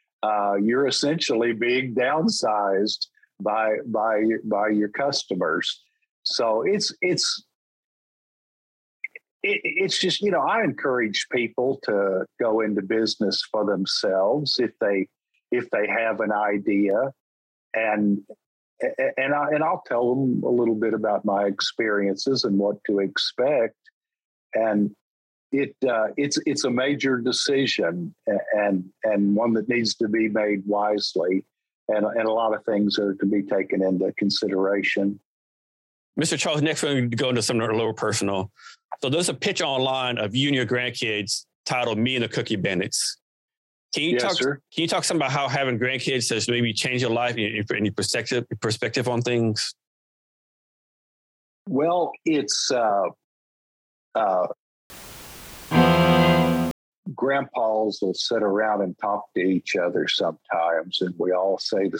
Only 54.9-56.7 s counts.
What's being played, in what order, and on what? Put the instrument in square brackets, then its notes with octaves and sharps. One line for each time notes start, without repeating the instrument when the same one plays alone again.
[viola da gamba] E2 F3 B3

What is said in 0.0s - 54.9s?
uh, you're essentially being downsized by by by your customers. So it's it's it, it's just you know I encourage people to go into business for themselves if they if they have an idea and and I and I'll tell them a little bit about my experiences and what to expect and it uh, it's it's a major decision and and one that needs to be made wisely, and and a lot of things are to be taken into consideration. Mr. Charles, next we're going to go into something a little personal. So there's a picture online of you and your grandkids titled "Me and the Cookie Bandits." Can you yes, talk? Sir. Can you talk some about how having grandkids has maybe changed your life and any perspective perspective on things? Well, it's uh, uh,